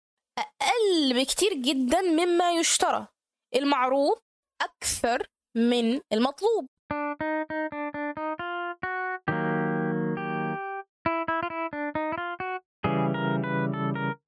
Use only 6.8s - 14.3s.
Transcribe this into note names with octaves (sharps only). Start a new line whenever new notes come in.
D4
D#4
D#4
D4
D4
D#4
F4
F#4
D#3 F#3 A#3 G4
G4
E4
E4
F4
E4
D4
D#4
E4
F4
F#4
C#3 E3 G3 G#4
A#4
B4
A4
A#4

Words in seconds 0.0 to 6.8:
أقل بكتير جدا مما يشترى. المعروض أكثر من المطلوب.